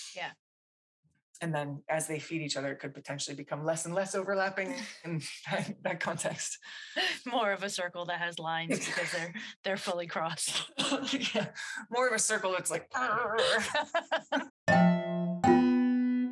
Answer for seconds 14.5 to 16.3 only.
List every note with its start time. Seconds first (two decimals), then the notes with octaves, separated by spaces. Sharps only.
14.68 F3 D#5 E5 G5
15.44 B3 F4 G5